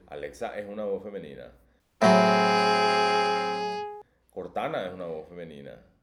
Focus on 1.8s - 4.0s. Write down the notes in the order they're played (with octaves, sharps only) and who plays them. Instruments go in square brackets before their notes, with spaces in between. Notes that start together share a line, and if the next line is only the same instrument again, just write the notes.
[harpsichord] A2 F#3 [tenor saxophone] C4 [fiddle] G#4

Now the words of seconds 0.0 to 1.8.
Alexa es una voz femenina.